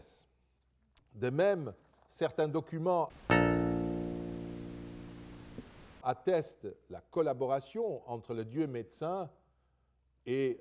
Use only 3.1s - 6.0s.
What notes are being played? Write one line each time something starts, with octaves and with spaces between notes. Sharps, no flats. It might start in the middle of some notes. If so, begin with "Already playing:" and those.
A#1 A4 A#5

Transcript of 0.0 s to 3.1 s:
De même, certains documents